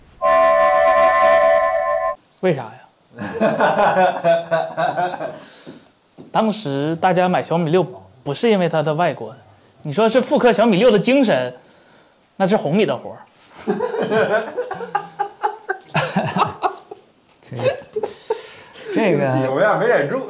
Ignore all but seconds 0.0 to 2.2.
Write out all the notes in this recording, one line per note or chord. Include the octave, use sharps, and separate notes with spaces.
D5 E5 F#5 C6